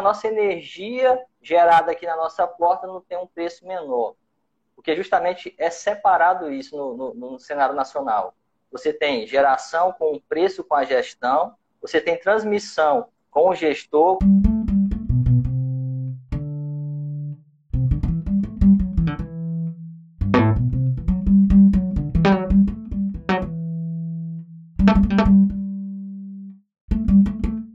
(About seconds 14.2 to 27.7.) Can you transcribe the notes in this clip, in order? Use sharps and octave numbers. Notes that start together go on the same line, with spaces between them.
G3
A3
G3
A3
B2
B2
C3
D3
C3
D3
D3
E3
G3
A3
G3
F#3
E3
D3
E3
G2
B2
A2
B2
C3
E3
F#3
G3
G3
F#3
D3
E3
G3
F#3
G3
A3
G3
E3
F#3
E3
G3
A3
G3
A3
G3
A3
G3
G3
A3
G3
A3
A3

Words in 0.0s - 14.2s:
nossa energia gerada aqui na nossa porta não tem um preço menor? Porque justamente é separado isso no, no, no cenário nacional. Você tem geração com o preço com a gestão, você tem transmissão com o gestor,